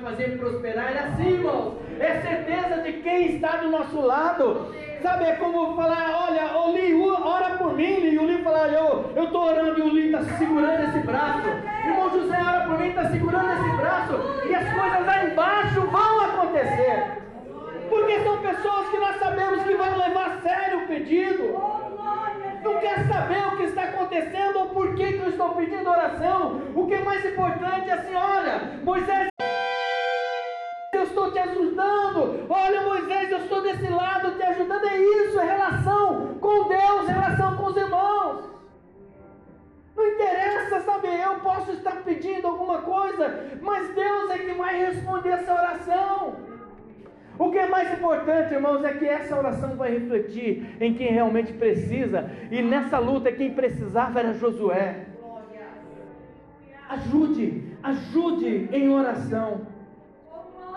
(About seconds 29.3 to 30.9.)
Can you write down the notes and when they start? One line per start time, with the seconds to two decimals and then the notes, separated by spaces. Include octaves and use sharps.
29.40 B4 F5 G5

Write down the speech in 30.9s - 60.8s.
eu estou te ajudando. Olha, Moisés, eu estou desse lado te ajudando. É isso, é relação com Deus, relação com os irmãos. Não interessa, sabe? Eu posso estar pedindo alguma coisa, mas Deus é que vai responder essa oração. O que é mais importante, irmãos, é que essa oração vai refletir em quem realmente precisa. E nessa luta, quem precisava era Josué. Ajude, ajude em oração.